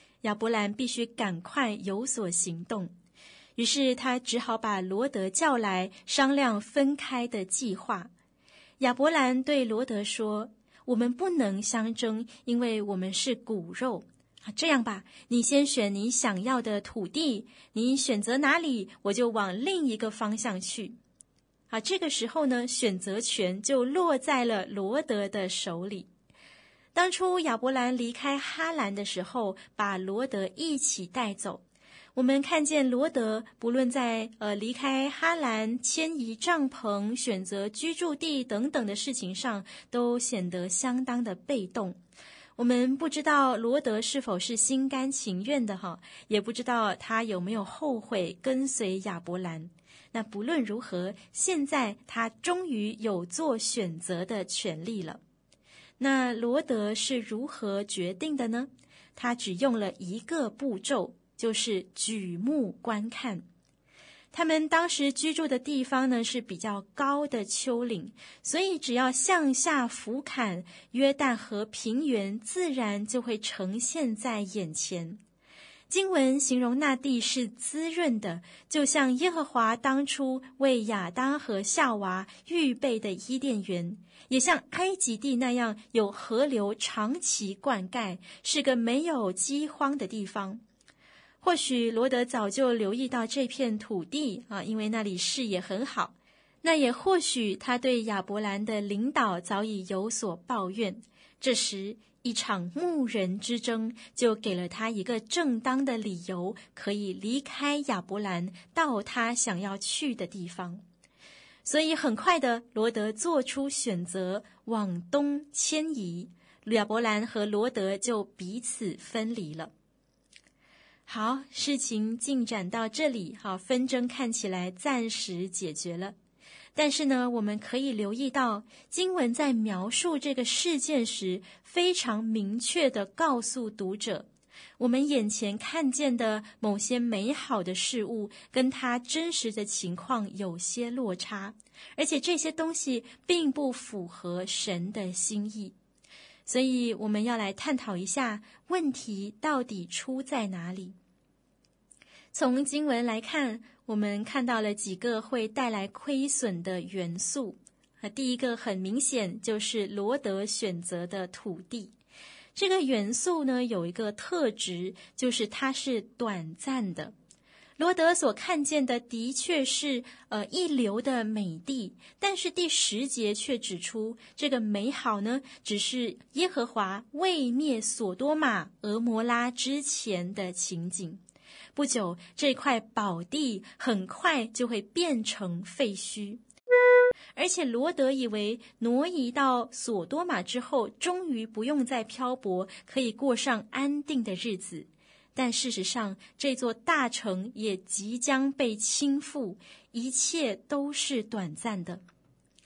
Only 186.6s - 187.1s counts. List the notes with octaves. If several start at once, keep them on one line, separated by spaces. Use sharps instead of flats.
B4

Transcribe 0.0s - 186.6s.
亚伯兰必须赶快有所行动，于是他只好把罗德叫来商量分开的计划。亚伯兰对罗德说：“我们不能相争，因为我们是骨肉。啊，这样吧，你先选你想要的土地，你选择哪里，我就往另一个方向去。啊，这个时候呢，选择权就落在了罗德的手里。当初亚伯兰离开哈兰的时候，把罗德一起带走。”我们看见罗德，不论在呃离开哈兰、迁移帐篷、选择居住地等等的事情上，都显得相当的被动。我们不知道罗德是否是心甘情愿的哈，也不知道他有没有后悔跟随亚伯兰。那不论如何，现在他终于有做选择的权利了。那罗德是如何决定的呢？他只用了一个步骤。就是举目观看，他们当时居住的地方呢，是比较高的丘陵，所以只要向下俯瞰，约旦河平原自然就会呈现在眼前。经文形容那地是滋润的，就像耶和华当初为亚当和夏娃预备的伊甸园，也像埃及地那样有河流长期灌溉，是个没有饥荒的地方。或许罗德早就留意到这片土地啊，因为那里视野很好。那也或许他对亚伯兰的领导早已有所抱怨。这时，一场牧人之争就给了他一个正当的理由，可以离开亚伯兰，到他想要去的地方。所以，很快的，罗德做出选择，往东迁移。亚伯兰和罗德就彼此分离了。好，事情进展到这里，好，纷争看起来暂时解决了。但是呢，我们可以留意到，经文在描述这个事件时，非常明确的告诉读者，我们眼前看见的某些美好的事物，跟它真实的情况有些落差，而且这些东西并不符合神的心意。所以，我们要来探讨一下问题到底出在哪里。从经文来看，我们看到了几个会带来亏损的元素。啊，第一个很明显就是罗德选择的土地。这个元素呢，有一个特质，就是它是短暂的。罗德所看见的的确是呃一流的美地，但是第十节却指出，这个美好呢，只是耶和华未灭所多玛、俄摩拉之前的情景。不久，这块宝地很快就会变成废墟，